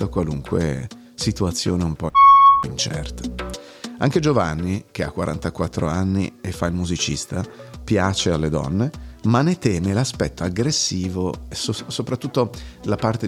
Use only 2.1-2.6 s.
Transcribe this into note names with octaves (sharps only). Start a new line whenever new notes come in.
C#6